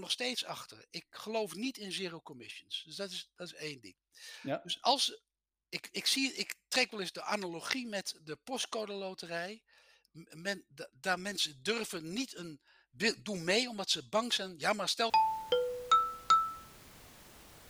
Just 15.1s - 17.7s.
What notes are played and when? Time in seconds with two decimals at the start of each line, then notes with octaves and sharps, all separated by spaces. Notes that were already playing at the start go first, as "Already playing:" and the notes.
15.14 A5
15.52 B4
15.92 E6
16.30 E6